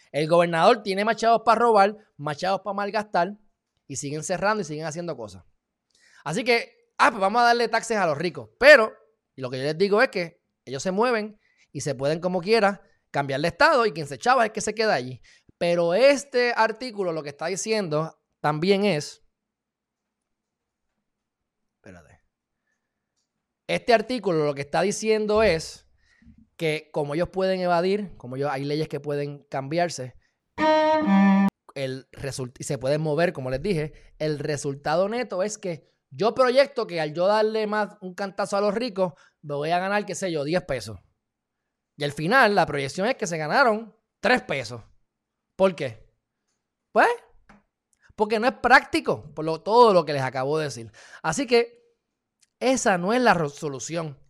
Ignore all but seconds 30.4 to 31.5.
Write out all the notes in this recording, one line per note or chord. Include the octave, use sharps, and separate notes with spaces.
D#4
G3